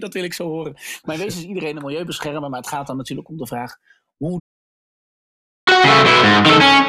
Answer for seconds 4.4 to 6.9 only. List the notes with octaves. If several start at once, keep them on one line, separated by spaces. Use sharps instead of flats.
F#4 F#5
C#3 A3
B2 E4
G#2
D#3 A4
C#4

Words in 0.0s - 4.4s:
dat wil ik zo horen. Maar in wezen is iedereen een milieu beschermen. Maar het gaat dan natuurlijk om de vraag: hoe